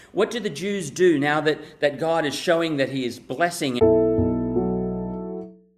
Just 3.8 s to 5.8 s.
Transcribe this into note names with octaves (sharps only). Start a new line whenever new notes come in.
B1 E4 A4
B1
F#3